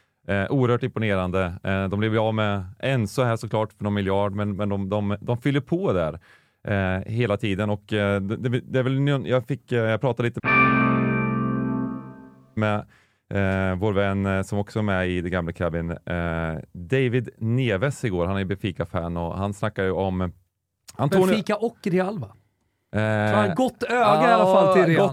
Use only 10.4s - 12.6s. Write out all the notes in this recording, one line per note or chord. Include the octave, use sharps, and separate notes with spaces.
C2 C3 A3 D#4 A4 D5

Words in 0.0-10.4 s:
eh, oerhört imponerande. Eh, de blev ju av med en så här såklart för någon miljard, men, men de, de, de fyller på där eh, hela tiden och eh, det, det, är väl, jag, fick, eh, jag pratade lite